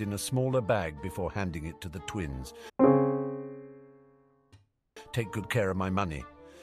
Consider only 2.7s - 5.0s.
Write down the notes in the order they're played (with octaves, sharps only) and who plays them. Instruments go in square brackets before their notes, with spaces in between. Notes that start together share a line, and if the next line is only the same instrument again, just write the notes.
[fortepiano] C#3 C4